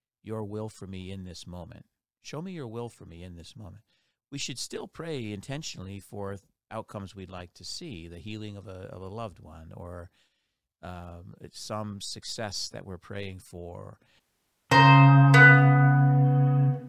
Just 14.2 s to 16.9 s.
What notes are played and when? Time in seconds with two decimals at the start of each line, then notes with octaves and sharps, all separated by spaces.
14.71 C#3 C5 A#5
15.34 B3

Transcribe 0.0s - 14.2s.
your will for me in this moment. Show me your will for me in this moment. We should still pray intentionally for outcomes we'd like to see, the healing of a, of a loved one or um, some success that we're praying for.